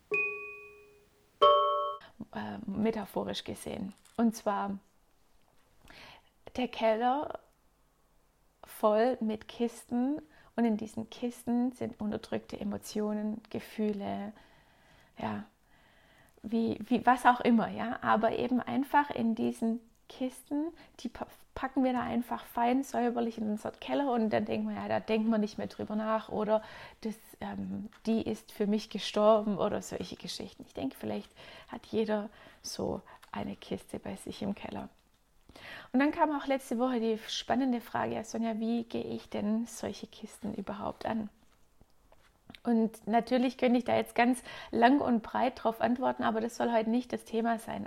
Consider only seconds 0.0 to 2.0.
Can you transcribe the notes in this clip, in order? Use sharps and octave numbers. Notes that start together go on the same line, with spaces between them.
G#4 D#7
G#4 A#4 D5 C#6 E6 G7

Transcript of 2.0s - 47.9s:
äh, metaphorisch gesehen. Und zwar der Keller voll mit Kisten und in diesen Kisten sind unterdrückte Emotionen, Gefühle, ja, wie, wie was auch immer, ja, aber eben einfach in diesen Kisten, die packen wir da einfach fein säuberlich in unseren Keller und dann denken wir, ja, da denkt man nicht mehr drüber nach oder das, ähm, die ist für mich gestorben oder solche Geschichten. Ich denke, vielleicht hat jeder so eine Kiste bei sich im Keller. Und dann kam auch letzte Woche die spannende Frage, ja Sonja, wie gehe ich denn solche Kisten überhaupt an? Und natürlich könnte ich da jetzt ganz lang und breit drauf antworten, aber das soll heute nicht das Thema sein.